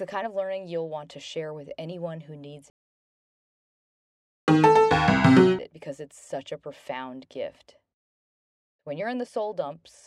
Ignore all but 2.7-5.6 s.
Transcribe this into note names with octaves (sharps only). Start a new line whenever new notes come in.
D#3
A4
A4
D#2
C2
C3
F#3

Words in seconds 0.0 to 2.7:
the kind of learning you'll want to share with anyone who needs